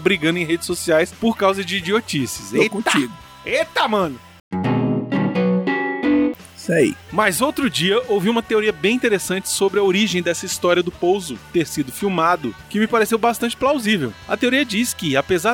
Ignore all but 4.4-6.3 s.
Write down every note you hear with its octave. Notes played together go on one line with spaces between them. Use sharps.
F#2
B2 D#3 G#3 C4 D#4
B2 D#3 G3 C#4
F#3 B4 C#5
C#4 F#4 G4
B3 D4 E4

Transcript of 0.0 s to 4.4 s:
brigando em redes sociais por causa de idiotices. Tô Eita, contigo. eita, mano!